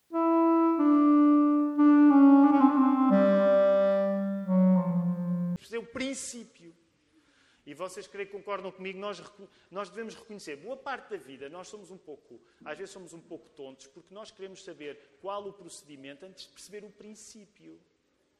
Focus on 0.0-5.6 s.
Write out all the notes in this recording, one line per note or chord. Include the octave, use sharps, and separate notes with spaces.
E4
D4
D4
C#4
D4
C#4
C4
D4
C4
G3
F#3
F3
F3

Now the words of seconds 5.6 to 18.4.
perceber o princípio. E vocês creio que concordam comigo, nós, nós devemos reconhecer, boa parte da vida, nós somos um pouco, às vezes somos um pouco tontos, porque nós queremos saber qual o procedimento antes de perceber o princípio.